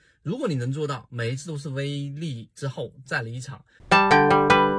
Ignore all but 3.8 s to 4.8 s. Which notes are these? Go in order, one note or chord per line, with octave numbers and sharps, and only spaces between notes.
G3 A5
D3 G5
G3
G3 B4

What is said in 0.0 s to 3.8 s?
如果你能做到每一次都是微利之后再离场，